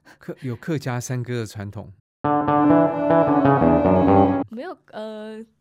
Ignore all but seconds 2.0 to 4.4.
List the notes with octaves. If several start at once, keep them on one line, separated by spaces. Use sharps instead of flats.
D3
D3
D4
E3
D4
E3
D3 C#4
C#3
E2 D4
F#2
C#4
G2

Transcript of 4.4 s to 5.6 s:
没有，呃，